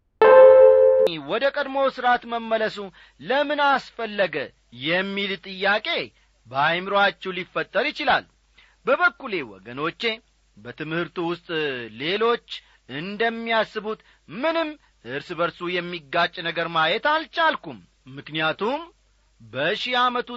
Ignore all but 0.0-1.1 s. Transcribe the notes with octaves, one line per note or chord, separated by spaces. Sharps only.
A4 C5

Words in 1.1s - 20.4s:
ወደ ቀድሞ ሥርዓት መመለሱ ለምን አስፈለገ የሚል ጥያቄ በአይምሮአችሁ ሊፈጠር ይችላል። በበኩሌ ወገኖቼ በትምህርቱ ውስጥ ሌሎች እንደሚያስቡት ምንም እርስ በርሱ የሚጋጭ ነገር ማየት አልቻልኩም። ምክንያቱም በሺህ ዓመቱ